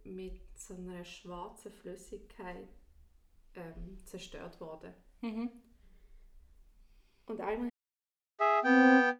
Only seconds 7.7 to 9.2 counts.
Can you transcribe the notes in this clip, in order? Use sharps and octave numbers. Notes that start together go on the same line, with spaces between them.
G#4 E5
B3 C4 G5